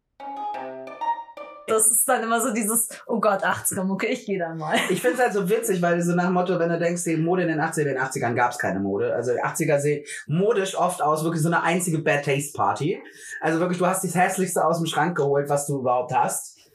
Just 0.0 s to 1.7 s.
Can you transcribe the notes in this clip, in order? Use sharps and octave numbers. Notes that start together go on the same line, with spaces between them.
C#4
G#4
C3
D5
A#5
D5